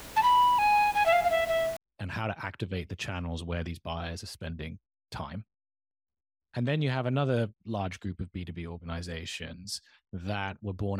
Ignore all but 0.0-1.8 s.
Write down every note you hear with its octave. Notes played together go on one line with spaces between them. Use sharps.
A5
B5
G#5
G#5
E5
F5
F5
E5
E5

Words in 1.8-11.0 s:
and how to activate the channels where these buyers are spending time. And then you have another large group of B2B organizations that were born